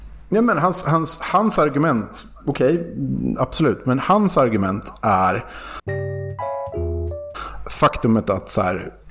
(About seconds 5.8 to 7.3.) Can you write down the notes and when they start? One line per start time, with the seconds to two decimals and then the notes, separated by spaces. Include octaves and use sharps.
5.87 G2 C#3 G4 D5 A#6
6.39 C#5 E5 F5 G#5 B5
6.72 E2 F4 G#4 E5
7.11 D5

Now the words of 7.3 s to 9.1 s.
faktumet att så här,